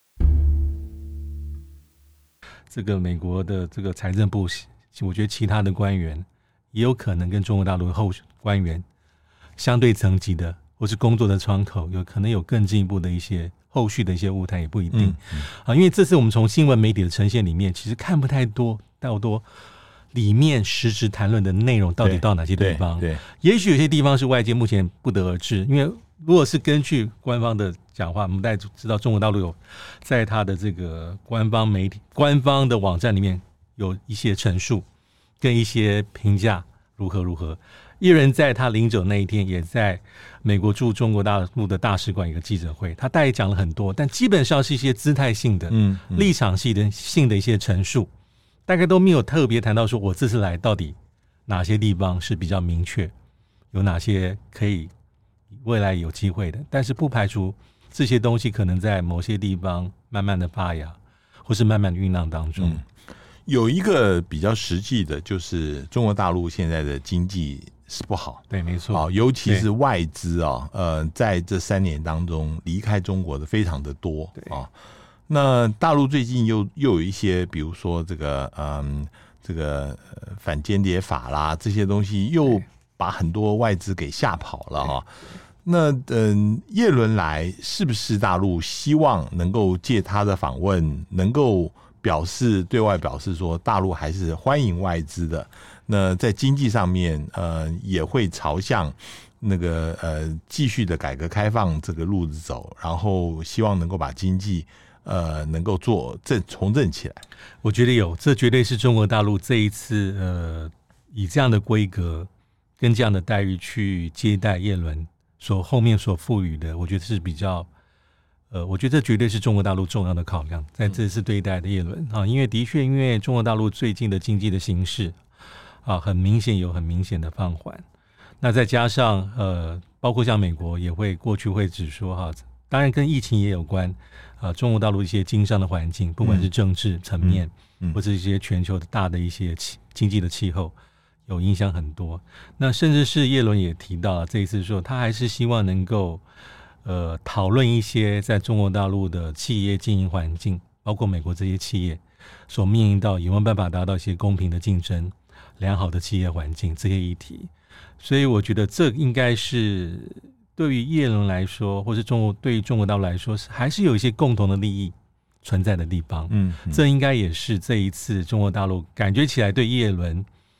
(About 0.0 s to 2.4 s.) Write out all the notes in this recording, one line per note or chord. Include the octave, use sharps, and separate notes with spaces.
D2 E4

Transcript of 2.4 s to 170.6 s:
这个美国的这个财政部，我觉得其他的官员也有可能跟中国大陆的后官员相对层级的，或是工作的窗口，有可能有更进一步的一些后续的一些舞台，也不一定啊。因为这次我们从新闻媒体的呈现里面，其实看不太多，太多。里面实质谈论的内容到底到哪些地方？对，对，也许有些地方是外界目前不得而知。因为如果是根据官方的讲话，我们大家知道中国大陆有在他的这个官方媒体、官方的网站里面有一些陈述跟一些评价，如何如何。叶人在他临走那一天，也在美国驻中国大陆的大使馆一个记者会，他大概讲了很多，但基本上是一些姿态性的、嗯，立场性的性的一些陈述。大概都没有特别谈到说，我这次来到底哪些地方是比较明确，有哪些可以未来有机会的，但是不排除这些东西可能在某些地方慢慢的发芽，或是慢慢的酝酿当中。嗯，有一个比较实际的，就是中国大陆现在的经济是不好，对，没错，尤其是外资啊，呃，在这三年当中离开中国的非常的多啊。那大陆最近又又有一些，比如说这个嗯，这个反间谍法啦，这些东西又把很多外资给吓跑了哈。那嗯，叶伦来是不是大陆希望能够借他的访问，能够表示对外表示说，大陆还是欢迎外资的。那在经济上面，呃，也会朝向那个呃继续的改革开放这个路子走，然后希望能够把经济。呃，能够做正重振起来，我觉得有，这绝对是中国大陆这一次呃以这样的规格跟这样的待遇去接待叶伦所后面所赋予的，我觉得是比较呃，我觉得这绝对是中国大陆重要的考量，在这次对待的叶伦啊，因为的确，因为中国大陆最近的经济的形势啊，很明显有很明显的放缓，那再加上呃，包括像美国也会过去会指说哈。当然跟疫情也有关，啊，中国大陆一些经商的环境，不管是政治层面，嗯或者一些全球的大的一些气经济的气候，有影响很多。那甚至是叶伦也提到了这一次说，他还是希望能够，呃，讨论一些在中国大陆的企业经营环境，包括美国这些企业所面临到有没有办法达到一些公平的竞争、良好的企业环境这些议题。所以我觉得这应该是。对于叶伦来说，或是中国对于中国大陆来说，是还是有一些共同的利益存在的地方。嗯，嗯，这应该也是这一次中国大陆感觉起来对叶伦